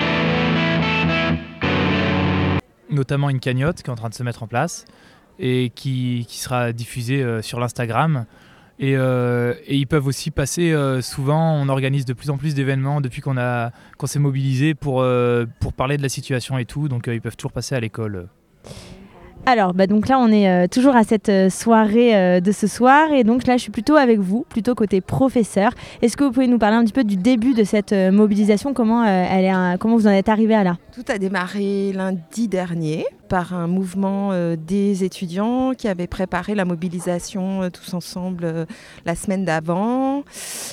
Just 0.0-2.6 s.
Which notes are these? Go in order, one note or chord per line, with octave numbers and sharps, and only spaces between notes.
E2 E3 A3 D4
B3
E4
A4
E4
F#2 D3 F#3 B3
A3